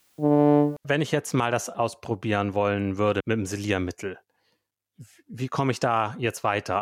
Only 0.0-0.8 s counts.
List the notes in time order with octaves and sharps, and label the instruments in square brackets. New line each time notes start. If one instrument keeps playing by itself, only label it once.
[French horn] D3